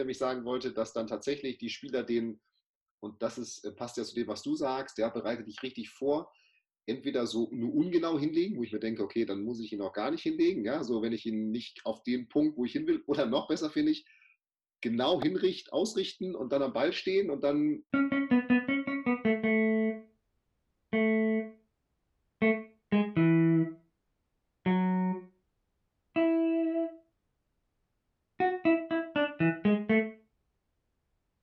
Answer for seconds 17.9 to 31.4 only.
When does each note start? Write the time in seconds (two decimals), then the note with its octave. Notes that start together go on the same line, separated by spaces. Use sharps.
17.94 C#4
18.12 C#4
18.31 B3
18.50 B3
18.68 C#4
18.87 C#4
19.06 B3
19.25 A3
19.44 A3
20.93 A3
22.42 A3
22.92 G#3
23.17 E3
24.66 F#3
26.16 E4
28.40 F#4
28.65 E4
28.91 E4
29.16 D4
29.40 E3
29.65 G#3
29.89 A3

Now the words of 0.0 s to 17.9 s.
nämlich sagen wollte, dass dann tatsächlich die Spieler den, und das ist, äh, passt ja zu dem, was du sagst, der bereitet dich richtig vor, entweder so nur ungenau hinlegen, wo ich mir denke, okay, dann muss ich ihn auch gar nicht hinlegen, ja, so wenn ich ihn nicht auf den Punkt, wo ich hin will, oder noch besser finde ich, genau hinrichten, ausrichten und dann am Ball stehen und dann,